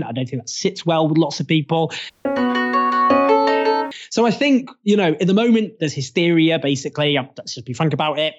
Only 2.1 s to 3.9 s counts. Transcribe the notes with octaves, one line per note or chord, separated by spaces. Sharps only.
C#4
B3 F#4
F#4
C#5
F#4
C#4 D#5
A4
D#4
A4